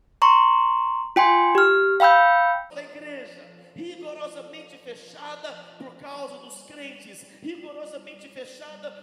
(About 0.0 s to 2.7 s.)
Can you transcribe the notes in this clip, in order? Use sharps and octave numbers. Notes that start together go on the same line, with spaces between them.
A#5 C6 C#6
F4 G5 G#5 C6
G4 F6
F5 G5 B5 E6 G6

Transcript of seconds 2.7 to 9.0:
da igreja, rigorosamente fechada por causa dos crentes, rigorosamente fechada